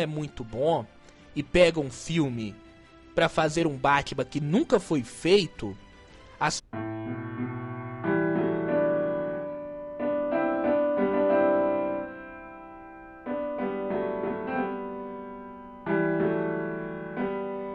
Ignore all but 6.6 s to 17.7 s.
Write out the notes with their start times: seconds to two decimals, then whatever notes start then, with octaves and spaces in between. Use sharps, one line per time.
6.73 A2
7.06 B2
7.38 B2
8.04 E3 G3
8.35 F#3 A3
8.68 B3 D4
9.99 B3 D4
10.31 C4 E4
10.64 B3 D4
10.97 G3 B3
11.13 B3 D4
11.30 C4 E4
13.26 B3 D4
13.58 G3 B3
13.90 F#3 A3
14.23 F#3 A3
14.47 C4
14.56 G3 B3
15.86 E3 G3
16.20 F#3 A3
17.17 G3 B3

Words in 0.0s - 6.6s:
é muito bom e pega um filme para fazer um Batman que nunca foi feito, as